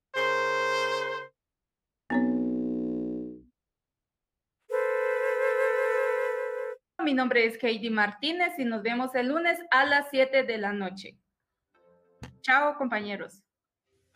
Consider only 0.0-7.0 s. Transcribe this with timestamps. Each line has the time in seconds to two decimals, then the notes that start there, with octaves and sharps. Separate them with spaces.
0.16 C#3 A#4 C5
2.10 B1 B3 C4 C#5
4.70 A4 B4 C5